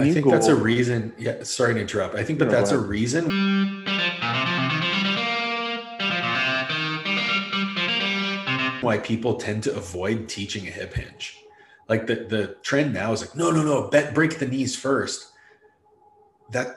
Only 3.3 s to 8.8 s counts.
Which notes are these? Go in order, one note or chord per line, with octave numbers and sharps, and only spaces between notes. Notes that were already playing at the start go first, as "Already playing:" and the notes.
Already playing: G3
G3
F3
A#2
C3
F3
C3
D#3
F3
G3
G3
A#3
G3
F3
A#2
C3
D#3
G3
A#3
G3
G3
F3
A#3
G3
C3
C3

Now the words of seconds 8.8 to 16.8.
why people tend to avoid teaching a hip hinge. Like the the trend now is like no no no bet break the knees first. That